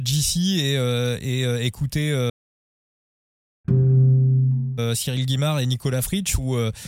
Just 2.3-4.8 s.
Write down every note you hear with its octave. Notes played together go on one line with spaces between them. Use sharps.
C3 A#3